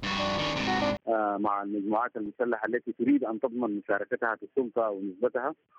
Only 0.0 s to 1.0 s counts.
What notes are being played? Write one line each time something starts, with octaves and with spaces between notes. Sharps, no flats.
G2 F#4
D4
D#3 C#4
G#2 C3
F#4
D4